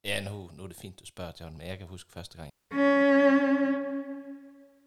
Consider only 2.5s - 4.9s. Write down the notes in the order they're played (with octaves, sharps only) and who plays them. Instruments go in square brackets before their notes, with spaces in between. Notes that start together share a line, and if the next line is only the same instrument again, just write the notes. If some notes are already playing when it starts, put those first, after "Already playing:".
[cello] C#4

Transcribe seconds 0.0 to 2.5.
Ja, nu, nu er det fint, du spørger, John, men jeg kan huske første gang,